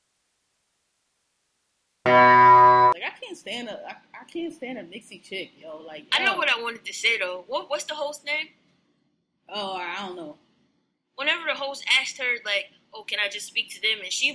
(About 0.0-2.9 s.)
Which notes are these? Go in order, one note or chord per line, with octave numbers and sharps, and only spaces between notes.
B2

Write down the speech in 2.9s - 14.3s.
Like I can't stand a I, I can't stand a mixy chick, yo. Like I know oh, what I wanted to say though. What what's the host name? Oh, I don't know. Whenever the host asked her like, "Oh, can I just speak to them?" and she